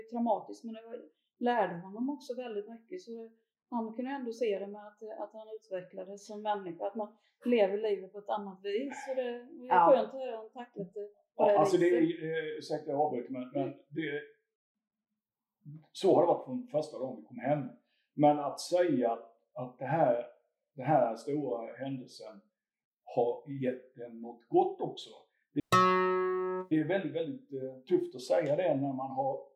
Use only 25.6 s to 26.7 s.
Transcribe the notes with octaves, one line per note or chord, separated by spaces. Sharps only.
F#3